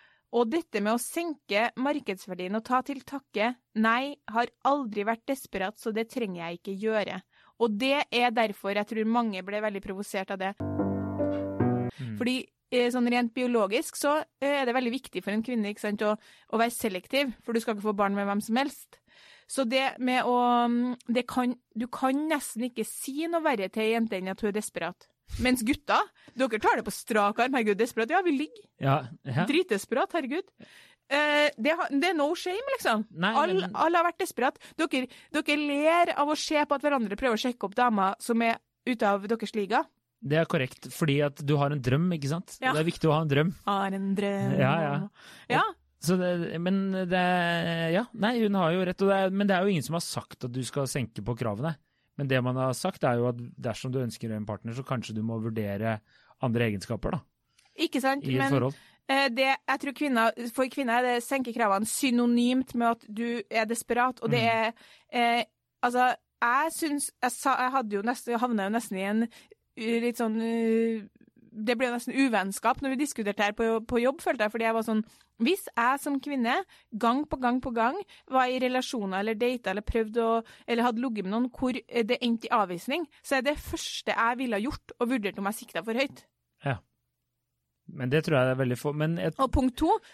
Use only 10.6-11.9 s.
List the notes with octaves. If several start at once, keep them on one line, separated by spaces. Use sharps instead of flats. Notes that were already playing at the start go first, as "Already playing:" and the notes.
Already playing: G1
G2
D4
B2